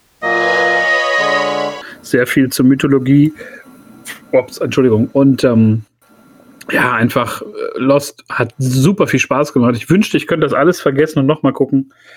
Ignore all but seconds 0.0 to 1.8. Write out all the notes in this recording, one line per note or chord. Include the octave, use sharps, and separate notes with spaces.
A#2 F#3 A#3 F4 B4 D#5 G#5
C#5 B5
D3 G#3